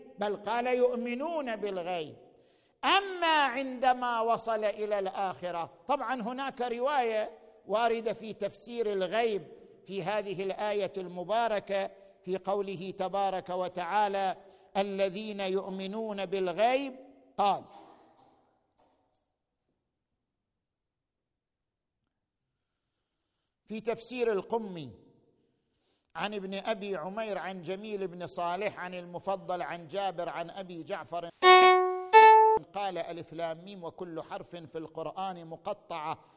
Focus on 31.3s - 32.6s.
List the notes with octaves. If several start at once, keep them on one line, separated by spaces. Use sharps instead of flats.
F#4
A4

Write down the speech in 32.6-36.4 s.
قال ألف لام ميم وكل حرف في القرآن مقطعة